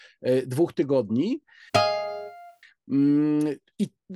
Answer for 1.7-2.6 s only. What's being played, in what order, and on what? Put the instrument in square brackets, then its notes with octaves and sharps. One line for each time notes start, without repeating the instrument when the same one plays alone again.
[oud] G#4 D#5 [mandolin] F5